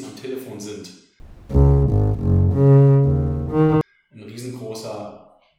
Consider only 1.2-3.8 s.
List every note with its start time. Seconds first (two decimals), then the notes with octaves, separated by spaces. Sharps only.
1.52 C#2
1.91 G#1
2.20 F#1
2.53 C#3
3.04 D#2
3.51 D#3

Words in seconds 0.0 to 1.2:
am Telefon sind,